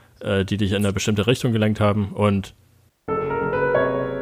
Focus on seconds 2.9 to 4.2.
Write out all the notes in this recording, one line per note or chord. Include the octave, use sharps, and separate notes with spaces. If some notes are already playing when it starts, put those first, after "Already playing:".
F#1 A4
A#4
F#1
B4
C3 C#5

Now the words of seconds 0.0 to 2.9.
äh, die dich in eine bestimmte Richtung gelenkt haben und